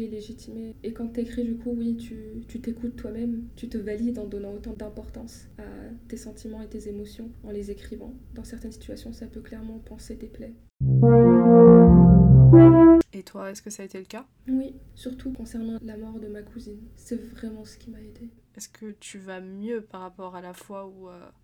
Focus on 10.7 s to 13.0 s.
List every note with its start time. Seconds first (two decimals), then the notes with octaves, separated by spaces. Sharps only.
10.80 C2
11.02 A#3
11.23 F3
11.45 A#3
11.67 F3
11.87 C2
12.09 C2
12.30 C3
12.53 E4
12.73 E4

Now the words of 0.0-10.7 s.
et légitimé. Et quand tu écris, du coup, oui, tu t'écoutes toi-même, tu te valides en donnant autant d'importance à tes sentiments et tes émotions en les écrivant. Dans certaines situations, ça peut clairement penser tes plaies.